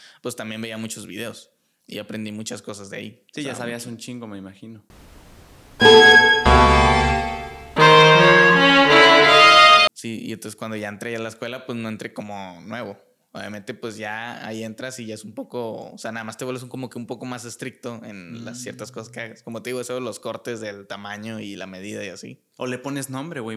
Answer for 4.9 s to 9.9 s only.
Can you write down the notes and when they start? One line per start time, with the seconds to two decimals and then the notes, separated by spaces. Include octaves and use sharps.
5.81 B3 A4 G#6
6.46 C#2 B2 A#3 G4 A4
7.77 D#3 C5
8.14 F3 C#5
8.54 C#4
8.89 D3 E4
9.26 D#5 F5